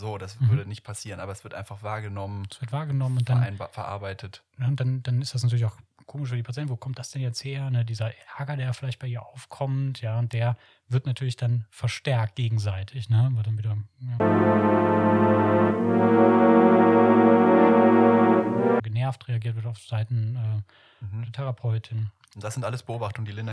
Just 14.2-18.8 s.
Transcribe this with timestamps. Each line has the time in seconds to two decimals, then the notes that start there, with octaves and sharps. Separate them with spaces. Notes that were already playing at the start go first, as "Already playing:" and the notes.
Already playing: G#2 F3 A3
14.34 F#4
14.68 F#4
15.36 F#4
15.69 A2 F#3 A#3
16.36 F#4
16.71 F4
17.04 D#4
17.38 D4
18.38 B2 G3 A#3 D#4